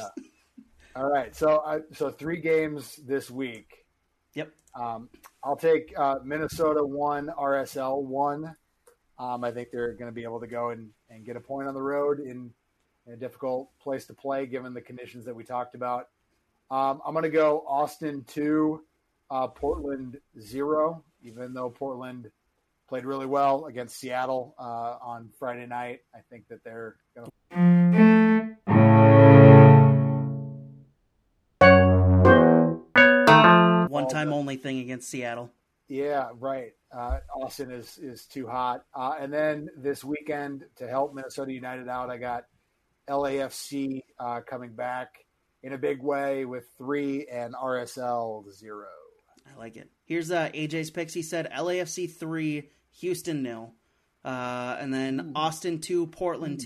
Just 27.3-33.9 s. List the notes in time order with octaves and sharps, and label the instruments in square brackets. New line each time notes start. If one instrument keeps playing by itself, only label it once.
[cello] F3
A3
[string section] A2 C#3
[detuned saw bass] F#2 [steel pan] C#5 F#5
[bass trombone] E2 [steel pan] F#4 C5
[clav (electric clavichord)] B3 C#5
[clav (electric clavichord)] D#3 [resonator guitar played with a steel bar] A3
[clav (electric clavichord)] F3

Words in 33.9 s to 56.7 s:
one time only thing against Seattle. Yeah, right. Uh, Austin is is too hot. Uh, and then this weekend to help Minnesota United out, I got LAFC uh, coming back in a big way with three and RSL zero. I like it. Here's uh, AJ's picks. He said LAFC three, Houston nil, uh, and then Ooh. Austin two, Portland Ooh.